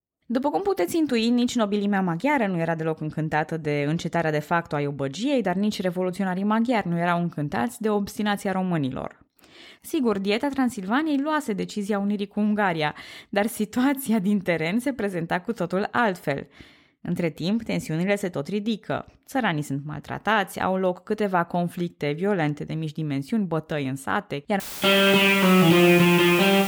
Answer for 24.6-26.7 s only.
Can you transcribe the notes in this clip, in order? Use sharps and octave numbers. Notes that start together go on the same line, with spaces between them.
G3
G3
F#3
E3
F3
F3
F3
G3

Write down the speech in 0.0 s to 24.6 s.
După cum puteți intui, nici nobilimea maghiară nu era deloc încântată de încetarea de facto a iubăgiei, dar nici revoluționarii maghiari nu erau încântați de obstinația românilor. Sigur, dieta Transilvaniei luase decizia unirii cu Ungaria, dar situația din teren se prezenta cu totul altfel. Între timp, tensiunile se tot ridică. Țăranii sunt maltratați, au loc câteva conflicte violente de mici dimensiuni, bătăi în sate, iar